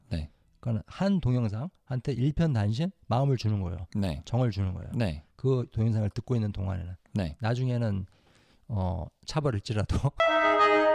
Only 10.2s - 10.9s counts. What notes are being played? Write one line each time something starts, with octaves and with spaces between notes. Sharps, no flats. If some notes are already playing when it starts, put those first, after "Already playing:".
Already playing: E5
D#4
G#4
G#4 D#5
D#4